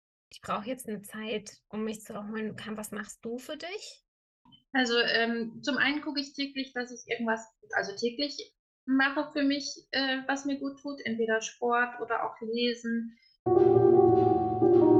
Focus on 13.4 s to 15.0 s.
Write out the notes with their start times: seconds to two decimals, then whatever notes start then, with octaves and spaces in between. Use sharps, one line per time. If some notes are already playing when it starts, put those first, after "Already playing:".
13.46 A#2 F#4
13.55 G4
13.75 A#2 G4
13.85 G4
13.94 F#4
14.04 A2
14.32 A2
14.61 A#2 G4
14.71 F#4
14.81 D#4